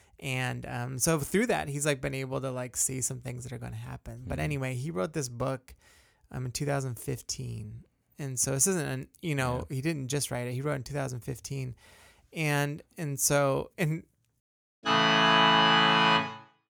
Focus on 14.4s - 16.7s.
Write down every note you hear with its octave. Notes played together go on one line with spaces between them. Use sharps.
A2 C#3 E3 G#5 D#6 F#6